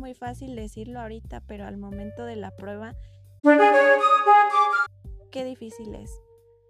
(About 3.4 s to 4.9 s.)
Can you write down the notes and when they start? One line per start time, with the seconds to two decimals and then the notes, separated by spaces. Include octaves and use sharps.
3.44 D4
3.59 G#4
3.72 C#5
4.00 D#6
4.25 G#4
4.51 D6
4.72 F6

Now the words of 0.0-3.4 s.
muy fácil decirlo ahorita, pero al momento de la prueba,